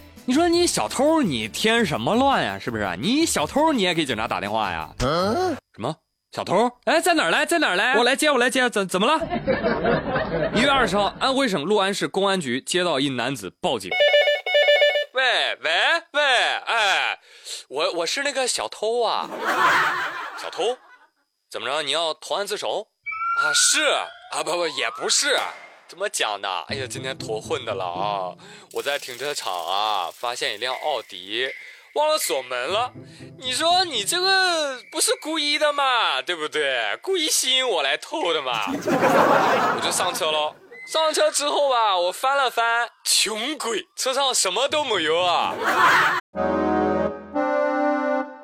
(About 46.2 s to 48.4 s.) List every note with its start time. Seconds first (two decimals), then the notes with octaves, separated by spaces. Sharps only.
46.36 E2 F#3 G#3 D#4
47.35 C4 D4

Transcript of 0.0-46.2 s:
你说你小偷你添什么乱呀？是不是？你小偷你也给警察打电话呀？什么？小偷？哎，在哪儿来？在哪儿来？我来接，我来接。怎怎么了？一月二十号，安徽省六安市公安局接到一男子报警。喂喂喂，哎，我我是那个小偷啊。小偷？怎么着？你要投案自首？啊，是啊，不不也不是。怎么讲呢？哎呀，今天头昏的了啊！我在停车场啊，发现一辆奥迪。忘了锁门了，你说你这个不是故意的嘛，对不对？故意吸引我来偷的嘛，我就上车喽。上车之后吧，我翻了翻，穷鬼，车上什么都没有啊。